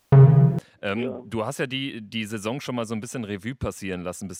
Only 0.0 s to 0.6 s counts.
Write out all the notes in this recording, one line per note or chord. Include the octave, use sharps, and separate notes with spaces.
C#3
D#3
F3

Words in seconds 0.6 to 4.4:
Ähm, ja. Du hast ja die, die Saison schon mal so ein bisschen Revue passieren lassen bis